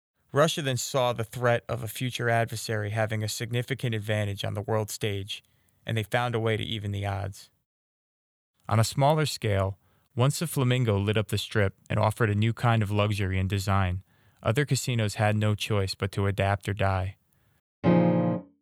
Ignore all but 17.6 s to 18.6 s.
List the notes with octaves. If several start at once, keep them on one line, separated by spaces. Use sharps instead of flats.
A#2 C#3 E3 F3 D#4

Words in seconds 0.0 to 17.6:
Russia then saw the threat of a future adversary having a significant advantage on the world stage, and they found a way to even the odds. On a smaller scale, once the Flamingo lit up the strip and offered a new kind of luxury and design, other casinos had no choice but to adapt or die.